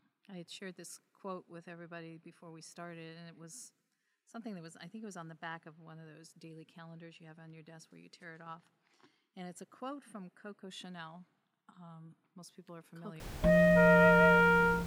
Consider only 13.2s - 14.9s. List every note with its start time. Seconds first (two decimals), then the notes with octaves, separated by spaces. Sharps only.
13.44 F3 D#5
13.78 A#4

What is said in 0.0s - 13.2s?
I had shared this quote with everybody before we started, and it was something that was, I think it was on the back of one of those daily calendars you have on your desk where you tear it off. And it's a quote from Coco Chanel. Um, most people are familiar.